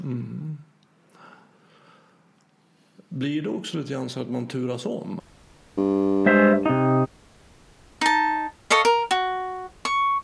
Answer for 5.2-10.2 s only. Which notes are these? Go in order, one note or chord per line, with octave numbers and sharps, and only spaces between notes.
G2
G#3 C5 E5
C3 D#4
D#4 A5
A4 C#5 D#5 F5
A#4
F#4
C#6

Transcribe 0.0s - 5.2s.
Mm. Blir det också lite grann så att man turas om?